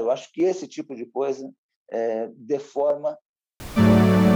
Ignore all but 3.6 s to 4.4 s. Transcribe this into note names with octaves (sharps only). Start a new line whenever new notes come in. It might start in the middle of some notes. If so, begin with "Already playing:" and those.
G#2 F#3 A3 D5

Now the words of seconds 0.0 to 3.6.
Eu acho que esse tipo de coisa é, deforma,